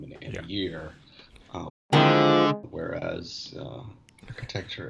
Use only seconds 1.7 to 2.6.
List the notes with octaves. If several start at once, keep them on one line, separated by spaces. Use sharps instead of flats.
D3 D#3 F3 G#3 C4 E4